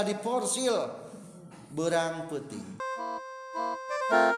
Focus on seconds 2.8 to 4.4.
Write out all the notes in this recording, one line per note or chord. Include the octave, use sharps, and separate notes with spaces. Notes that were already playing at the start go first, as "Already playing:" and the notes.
Already playing: C5
A#3 E4
A#3 E4
D5
C5
A3 C4 F4 A#4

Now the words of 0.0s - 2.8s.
diporsil. Berang penting